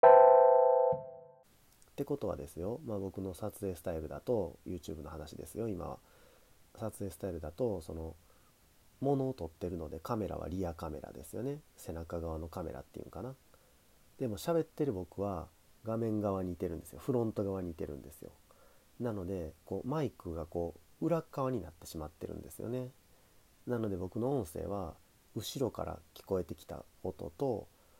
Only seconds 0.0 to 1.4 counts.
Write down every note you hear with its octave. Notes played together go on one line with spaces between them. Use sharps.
B4 C5 E5 G5 A5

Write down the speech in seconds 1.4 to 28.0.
てことはですよ、まあ、僕の撮影スタイルだと YouTube の話ですよ。今は。撮影スタイルだとそのものを撮ってるのでカメラはリアカメラですよね。背中側のカメラっていうんかな。でも喋ってる僕は画面側にいてるんですよ。フロント側にいてるんですよ。なのでこうマイクがこう裏側になってしまってるんですよね。なので僕の音声は後ろから聞こえてきた音と